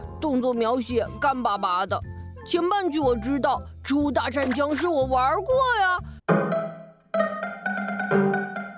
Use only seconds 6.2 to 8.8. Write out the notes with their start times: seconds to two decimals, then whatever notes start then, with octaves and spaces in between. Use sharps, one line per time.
6.29 F2 C#3 E3 G#3 F5
6.52 E5
7.14 E5
7.20 D#5
7.43 F5
7.66 F#5
7.77 F5
7.88 F5
8.00 F#5
8.11 D#2 D3 G3 F5
8.34 F#5
8.56 F5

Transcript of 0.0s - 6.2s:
动作描写干巴巴的。前半句我知道，《植物大战僵尸》我玩过呀，